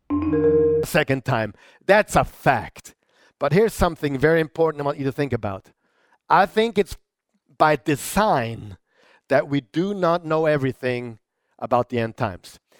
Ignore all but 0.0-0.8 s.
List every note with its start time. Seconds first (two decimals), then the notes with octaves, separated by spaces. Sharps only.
0.10 F2 D4
0.22 D#4
0.28 D#3
0.33 A#4
0.44 F3 A#4
0.61 F3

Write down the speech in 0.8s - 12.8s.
second time. That's a fact. But here's something very important I want you to think about. I think it's by design that we do not know everything about the end times.